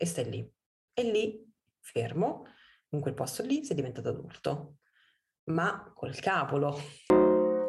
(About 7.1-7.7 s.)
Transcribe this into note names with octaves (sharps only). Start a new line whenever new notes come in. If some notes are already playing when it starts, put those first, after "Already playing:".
Already playing: F#3 A3 D#4 F#4 C5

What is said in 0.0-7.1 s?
stai lì. E lì, fermo, in quel posto lì sei diventato adulto. Ma col cavolo